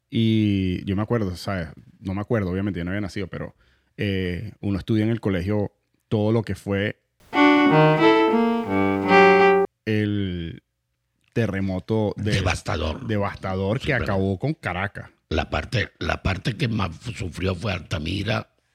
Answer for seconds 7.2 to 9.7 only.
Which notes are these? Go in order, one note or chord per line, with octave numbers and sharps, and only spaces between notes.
D4 F#4
D#3
E4 A4
A#3
G2
F#3 G4